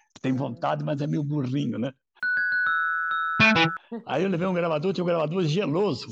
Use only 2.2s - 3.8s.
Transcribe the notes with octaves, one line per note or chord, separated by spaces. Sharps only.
F#6
G#6
F#6
E6
E6
A3
E3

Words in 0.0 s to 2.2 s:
Tem vontade, mas é meio burrinho, né?